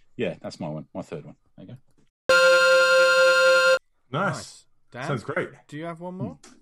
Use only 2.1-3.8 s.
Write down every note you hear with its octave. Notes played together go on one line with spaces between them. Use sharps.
C5 F6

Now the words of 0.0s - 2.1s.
Yeah, that's my one, my third one. There you go.